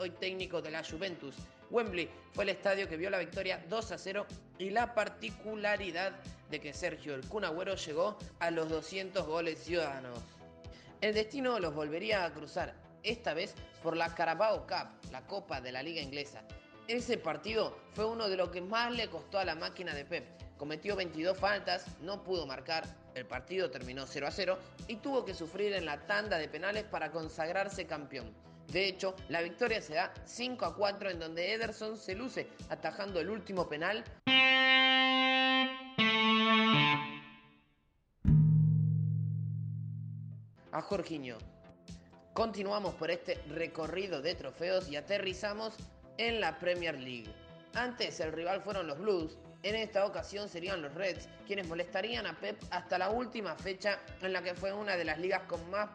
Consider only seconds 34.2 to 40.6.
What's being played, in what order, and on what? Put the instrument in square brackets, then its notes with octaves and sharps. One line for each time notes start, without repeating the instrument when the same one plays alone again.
[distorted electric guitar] C4
A3
D3
[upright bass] A2 D#3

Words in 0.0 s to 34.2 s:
hoy técnico de la Juventus. Wembley fue el estadio que vio la victoria 2 a 0 y la particularidad de que Sergio el Kun Agüero llegó a los 200 goles ciudadanos. El destino los volvería a cruzar, esta vez por la Carabao Cup, la copa de la liga inglesa. Ese partido fue uno de los que más le costó a la máquina de Pep. Cometió 22 faltas, no pudo marcar, el partido terminó 0 a 0 y tuvo que sufrir en la tanda de penales para consagrarse campeón. De hecho, la victoria se da 5 a 4 en donde Ederson se luce atajando el último penal